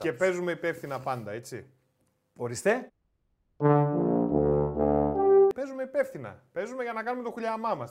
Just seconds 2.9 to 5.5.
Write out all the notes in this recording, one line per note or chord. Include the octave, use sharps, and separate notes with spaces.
D3
A#1
D2
D2
G4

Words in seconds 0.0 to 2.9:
Και παίζουμε υπεύθυνα πάντα, έτσι. Οριστέ.